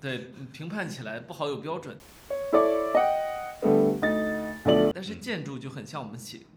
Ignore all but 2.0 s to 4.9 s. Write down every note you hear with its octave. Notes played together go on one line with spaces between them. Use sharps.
C#5
E4 A4 C#5 D5 D6
D#5 F#5 G5
D3 G3 A3 B3
D2 D#4 A6
B1 D3 F3 A3 D5 F#7